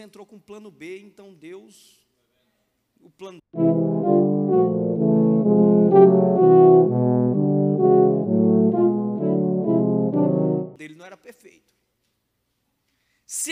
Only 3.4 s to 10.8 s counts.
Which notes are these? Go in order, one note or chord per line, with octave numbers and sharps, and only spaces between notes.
C3 E3 G#3 E4
D3 G3 F4
A#2 F3 A3 F#4
C#3 E3 A3
C3 F3 G#3
C#3 F#3 A3 G4
C3 E3 G3 F#4
B2 G#3
D3 G3
C#3 E3 G#3 F#4
A2 F#3 A3
B2 G#3 F4
D3 F#3 A3 E4
C3 F3 G#3 E4
C3 D#3 F#3 D4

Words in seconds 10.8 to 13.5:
dele não era perfeito. Se